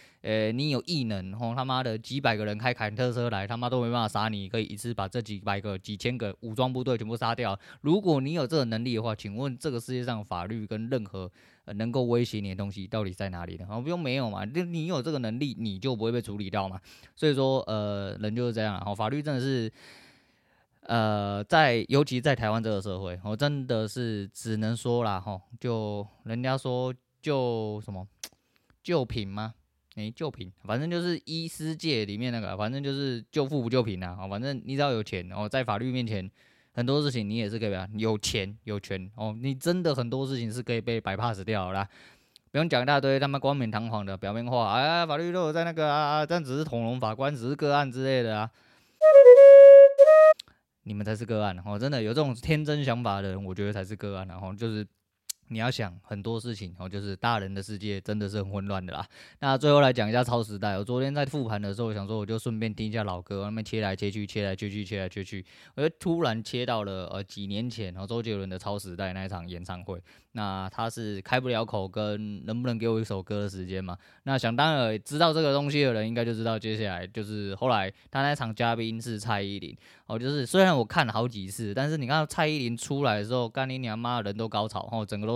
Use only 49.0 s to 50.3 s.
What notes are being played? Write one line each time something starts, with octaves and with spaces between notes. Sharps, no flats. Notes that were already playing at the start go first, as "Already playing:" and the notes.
D#5
C#5
B4
C#5
C#5
D#5